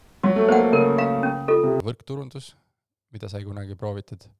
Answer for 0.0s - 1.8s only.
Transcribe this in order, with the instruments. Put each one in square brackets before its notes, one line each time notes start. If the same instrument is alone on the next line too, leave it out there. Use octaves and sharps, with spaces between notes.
[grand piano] F#3 [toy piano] F#4
[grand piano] A3
[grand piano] A#3 [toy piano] C5 F#5
[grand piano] A3
[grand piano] C#3 [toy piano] A#4
[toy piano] F5 A#5
C#4
F4 A4
[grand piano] C3